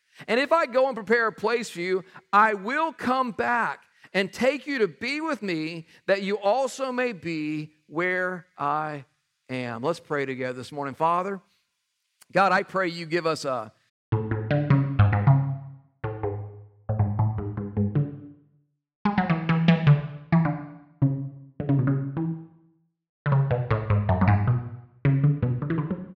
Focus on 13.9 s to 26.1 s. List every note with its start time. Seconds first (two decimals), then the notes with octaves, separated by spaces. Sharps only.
14.12 A2
14.31 A2
14.51 D3
14.70 C#3
14.99 G#2
15.13 G#2
15.27 C#3
16.04 A2
16.23 G#2
16.89 A2
16.99 G#2
17.19 A2
17.38 G#2
17.57 G#2
17.77 G#2
17.95 D3
19.05 G#3
19.18 F#3
19.30 E3
19.49 E3
19.68 E3
19.87 D3
20.32 E3
20.45 D3
21.02 C#3
21.60 D3
21.69 C#3
21.79 B2
21.87 C#3
22.17 E3
23.26 D3
23.32 C#3
23.51 B2
23.71 A2
23.90 G#2
24.09 F#2
24.21 F#2
24.28 G#2
24.47 B2
25.05 C#3
25.24 D3
25.42 B2
25.62 D3
25.70 E3
25.78 D3
25.91 F#3